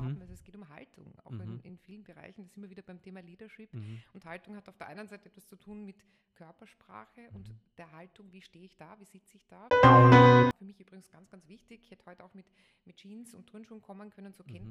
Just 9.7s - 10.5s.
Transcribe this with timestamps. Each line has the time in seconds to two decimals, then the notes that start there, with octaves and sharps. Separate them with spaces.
9.71 B4
9.83 B2 C4 C5
10.12 B3 B4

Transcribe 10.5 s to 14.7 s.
Für mich übrigens ganz, ganz wichtig. Ich hätte heute auch mit, mit Jeans und Turnschuhen kommen können, so kennt mhm.